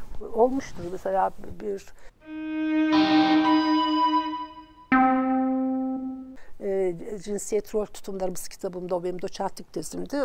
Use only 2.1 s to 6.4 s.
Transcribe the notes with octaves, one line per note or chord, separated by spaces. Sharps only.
D#4
E4 G4
B5
C4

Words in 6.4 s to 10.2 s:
e, cinsiyet rol tutumlarımız kitabımda o benim doçentlik tezimdi.